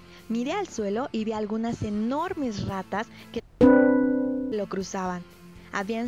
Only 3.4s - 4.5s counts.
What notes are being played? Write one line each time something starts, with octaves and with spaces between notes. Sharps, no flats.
C4 D4 B4